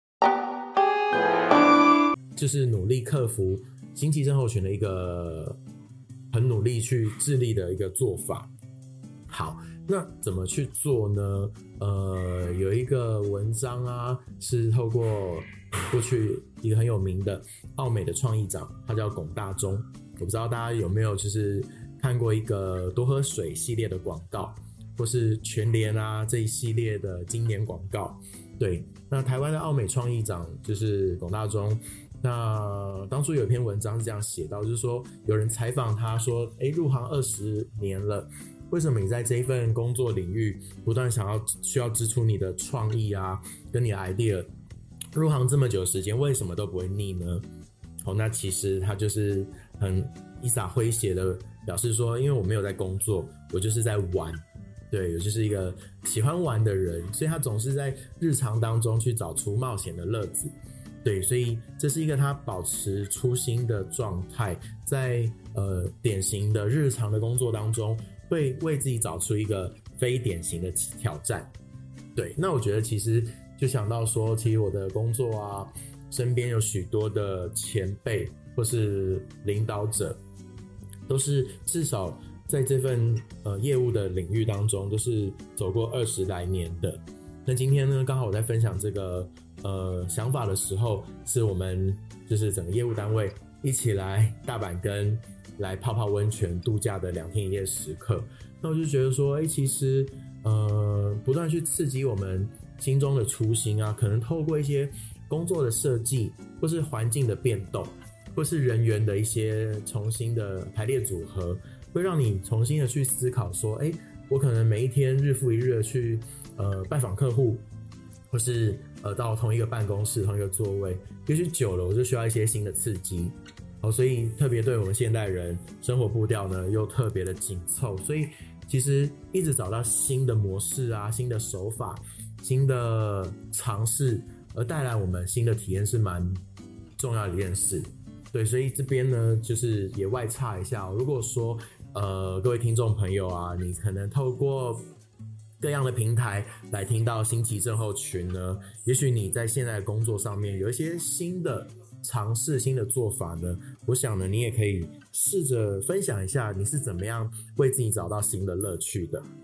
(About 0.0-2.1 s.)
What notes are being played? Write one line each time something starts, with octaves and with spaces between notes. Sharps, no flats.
B3 G4 A#5
G4 G#4
A2 F3 B3 G6
D#3 E3 D4 E4 D6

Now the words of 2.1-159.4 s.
就是努力克服心期症候群的一个很努力去致力的一个做法。好。那怎么去做呢？呃，有一个文章啊，是透过过去一个很有名的奥美的创意长，他叫龚大中。我不知道大家有没有就是看过一个多喝水系列的广告，或是全联啊这一系列的经典广告。对，那台湾的奥美创意长就是龚大中。那当初有一篇文章是这样写到，就是说有人采访他说：“诶，入行二十年了。”为什么你在这一份工作领域不断想要需要支出你的创意啊，跟你的 idea，入行这么久的时间，为什么都不会腻呢？哦，那其实他就是很一洒诙谐的表示说，因为我没有在工作，我就是在玩，对我就是一个喜欢玩的人，所以他总是在日常当中去找出冒险的乐子，对，所以这是一个他保持初心的状态，在呃典型的日常的工作当中。会为自己找出一个非典型的挑战，对。那我觉得其实就想到说，其实我的工作啊，身边有许多的前辈或是领导者，都是至少在这份呃业务的领域当中，都是走过二十来年的。那今天呢，刚好我在分享这个呃想法的时候，是我们就是整个业务单位一起来大阪跟。来泡泡温泉度假的两天一夜时刻，那我就觉得说，哎，其实，呃，不断去刺激我们心中的初心啊，可能透过一些工作的设计，或是环境的变动，或是人员的一些重新的排列组合，会让你重新的去思考说，哎，我可能每一天日复一日的去呃拜访客户，或是呃到同一个办公室、同一个座位，也许久了，我就需要一些新的刺激。哦，所以特别对我们现代人生活步调呢又特别的紧凑，所以其实一直找到新的模式啊、新的手法、新的尝试，而带来我们新的体验是蛮重要的一件事。对，所以这边呢就是也外插一下，如果说呃各位听众朋友啊，你可能透过各样的平台来听到新奇症候群呢，也许你在现在的工作上面有一些新的。尝试新的做法呢？我想呢，你也可以试着分享一下，你是怎么样为自己找到新的乐趣的，